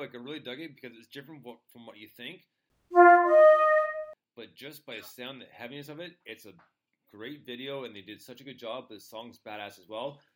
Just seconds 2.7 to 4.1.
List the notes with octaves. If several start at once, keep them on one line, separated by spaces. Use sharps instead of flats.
F4
D#5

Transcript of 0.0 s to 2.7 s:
Like I really dug it because it's different from what you think,